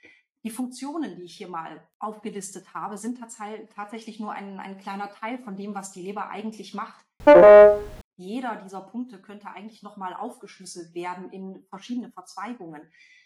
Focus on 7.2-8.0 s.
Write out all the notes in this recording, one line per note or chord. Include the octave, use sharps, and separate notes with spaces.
D4
F3
G#3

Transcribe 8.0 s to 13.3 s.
Jeder dieser Punkte könnte eigentlich nochmal aufgeschlüsselt werden in verschiedene Verzweigungen.